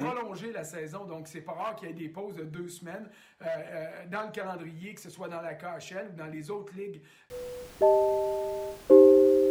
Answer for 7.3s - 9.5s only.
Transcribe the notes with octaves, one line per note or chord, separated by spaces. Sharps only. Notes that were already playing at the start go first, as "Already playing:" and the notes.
Already playing: B4
G4 D#5 A5
D#4 G4 C5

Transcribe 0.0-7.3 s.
prolonger la saison. Donc, c'est pas rare qu'il y ait des pauses de deux semaines dans le calendrier, que ce soit dans la KHL ou dans les autres ligues